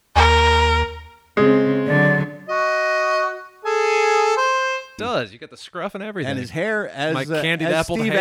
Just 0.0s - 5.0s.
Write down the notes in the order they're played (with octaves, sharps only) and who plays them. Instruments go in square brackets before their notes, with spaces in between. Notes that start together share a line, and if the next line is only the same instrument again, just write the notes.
[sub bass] D#2 [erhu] A#4
[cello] C#3 C4 [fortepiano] G#3
[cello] D3 F#3 [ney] D5
[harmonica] F#4 D#5
G#4 A4 G#5
C5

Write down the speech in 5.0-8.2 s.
does. You got the scruff and everything. And his hair, as, My uh, candied as apple Steve hair.